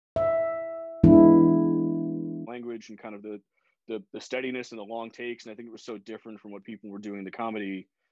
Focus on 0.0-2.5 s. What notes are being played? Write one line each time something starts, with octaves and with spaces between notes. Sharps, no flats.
E5
E3 G#3 B3 D4 E4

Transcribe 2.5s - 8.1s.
language and kind of the, the the steadiness and the long takes. And I think it was so different from what people were doing in the comedy